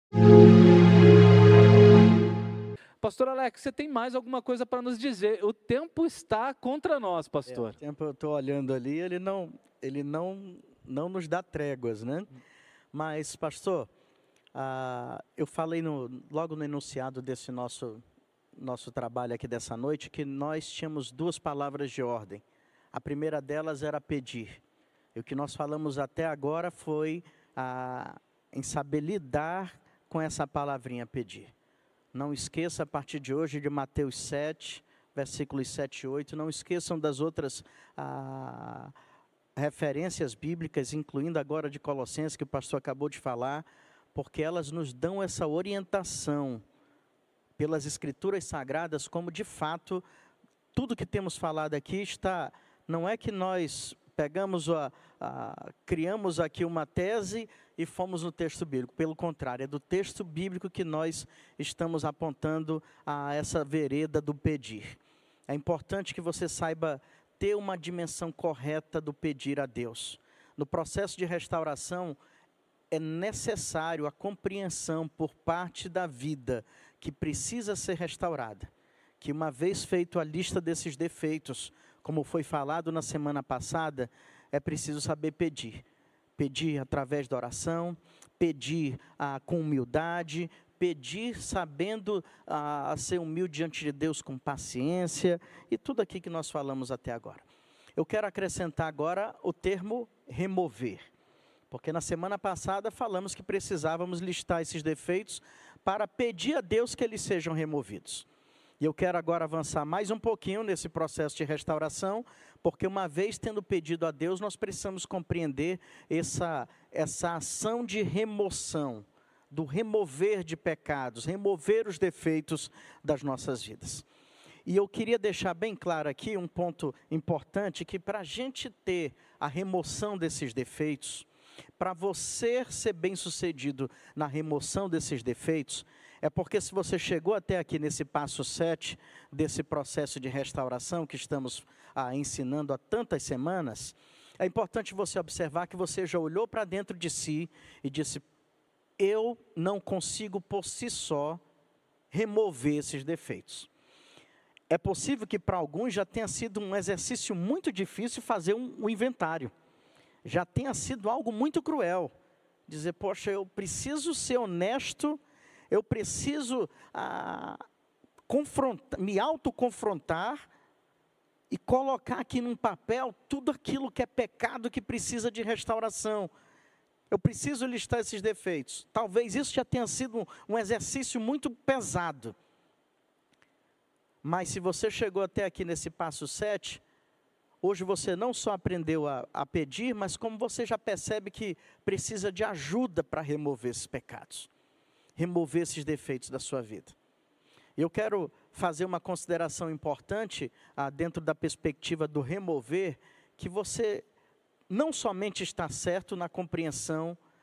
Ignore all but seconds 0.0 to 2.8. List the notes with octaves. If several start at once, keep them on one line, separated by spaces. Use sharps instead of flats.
A2 F3 G#4